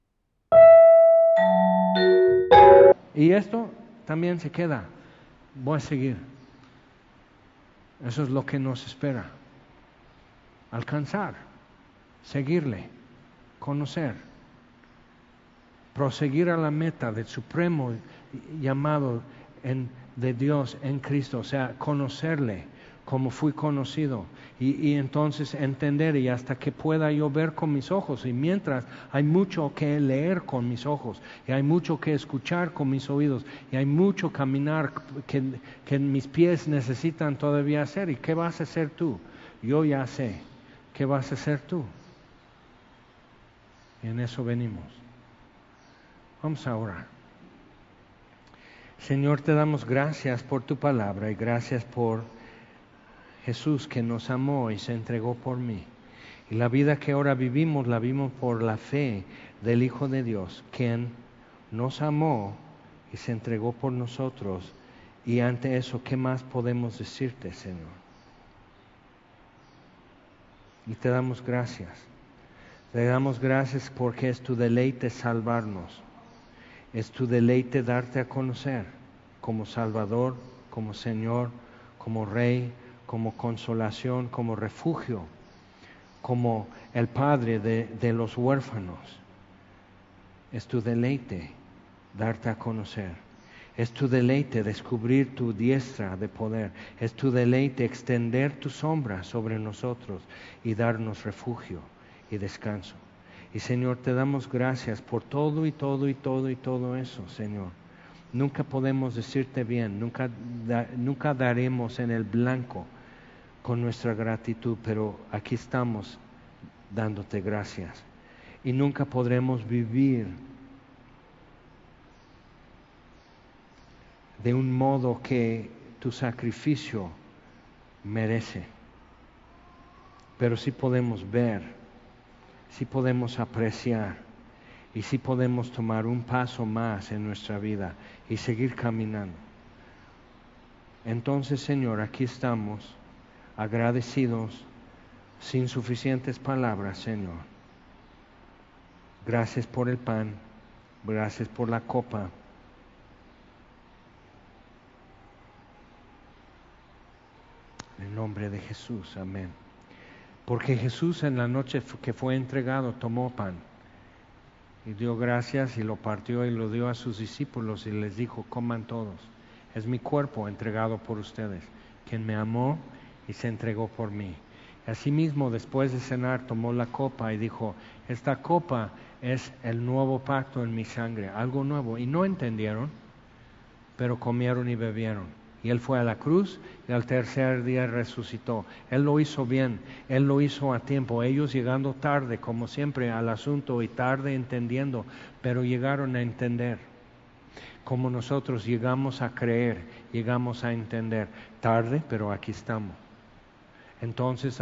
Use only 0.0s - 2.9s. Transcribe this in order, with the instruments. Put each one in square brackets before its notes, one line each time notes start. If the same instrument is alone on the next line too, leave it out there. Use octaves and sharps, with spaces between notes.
[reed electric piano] E5
[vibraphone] F#3 A5
F#4 A#4
[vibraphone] F#4 G4 C#5 [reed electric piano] B4 G#5